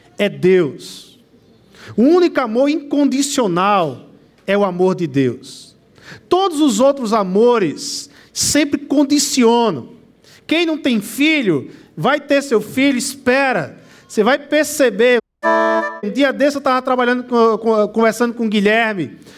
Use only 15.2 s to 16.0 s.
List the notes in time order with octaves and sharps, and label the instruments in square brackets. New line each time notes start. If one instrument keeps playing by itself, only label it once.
[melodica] A3 E4 D5
D5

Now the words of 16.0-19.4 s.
Um dia desse eu estava trabalhando, conversando com o Guilherme.